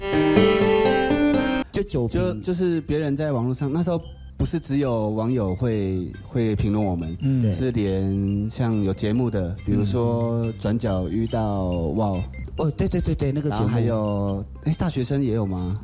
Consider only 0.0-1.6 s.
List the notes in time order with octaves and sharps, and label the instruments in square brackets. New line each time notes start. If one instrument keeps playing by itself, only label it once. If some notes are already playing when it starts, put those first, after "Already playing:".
Already playing: [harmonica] G3
[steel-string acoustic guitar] D#3
A3
A3
C4
D4
[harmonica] D#3 [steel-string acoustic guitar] C4